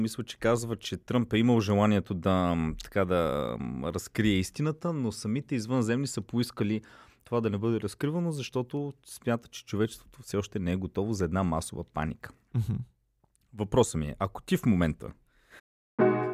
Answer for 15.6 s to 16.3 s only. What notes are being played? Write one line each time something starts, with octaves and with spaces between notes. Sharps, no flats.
B2 G#3 D#4 F#4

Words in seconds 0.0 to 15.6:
мисля, че казва, че Тръмп е имал желанието да, така, да разкрие истината, но самите извънземни са поискали това да не бъде разкривано, защото смята, че човечеството все още не е готово за една масова паника. Mm-hmm. Въпросът ми е, ако ти в момента